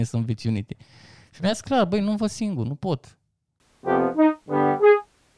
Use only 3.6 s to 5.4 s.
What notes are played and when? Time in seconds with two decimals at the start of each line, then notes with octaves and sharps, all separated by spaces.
3.84 F2 C3 F3 B3 G4
4.17 D#4
4.49 G2 D3 G3 B3
4.81 G#4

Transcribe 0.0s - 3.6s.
să înveți Unity? Și mi-a zis clar, băi, nu văd singur, nu pot.